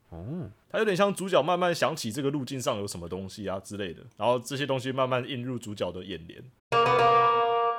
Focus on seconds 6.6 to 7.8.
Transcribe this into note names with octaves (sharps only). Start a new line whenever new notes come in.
A#3
B3
A#3